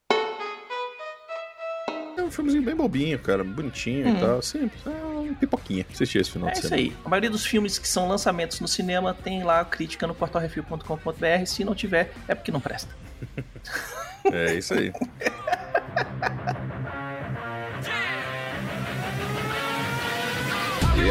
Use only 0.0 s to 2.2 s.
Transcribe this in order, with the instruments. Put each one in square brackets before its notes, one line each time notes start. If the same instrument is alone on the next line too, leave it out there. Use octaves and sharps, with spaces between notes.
[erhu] F#4 [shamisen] A4
[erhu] G#4
B4
D#5
E5
E5
[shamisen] D#4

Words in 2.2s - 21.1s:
é um filmezinho bem bobinho, cara, bonitinho Hum. e tal, simples, é uma pipoquinha. Assisti esse final É de isso semana. aí. A maioria dos filmes que são lançamentos no cinema tem lá a crítica no portalrefil.com.br. Se não tiver, é porque não presta. É isso aí. E